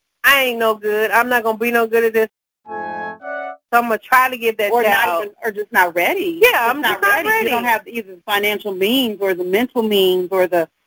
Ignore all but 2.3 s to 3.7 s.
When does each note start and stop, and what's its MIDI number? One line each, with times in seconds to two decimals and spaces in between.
2.67 3.11 41
2.67 3.11 44
2.67 3.11 57
2.67 3.11 80
3.22 3.50 61
3.22 3.50 74
3.22 3.50 76
3.22 3.50 78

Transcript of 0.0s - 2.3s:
I ain't no good. I'm not gonna be no good at this.